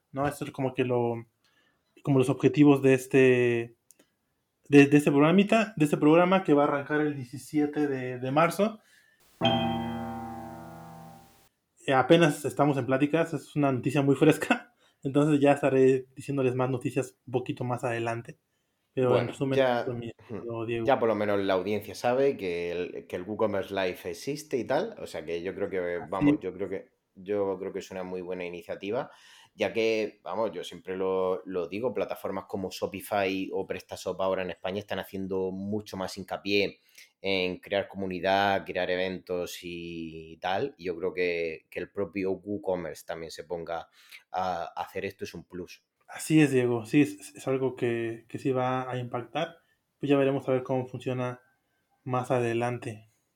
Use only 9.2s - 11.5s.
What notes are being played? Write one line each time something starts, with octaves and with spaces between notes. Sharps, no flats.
E2 A#2 E5 G5 D#7 G7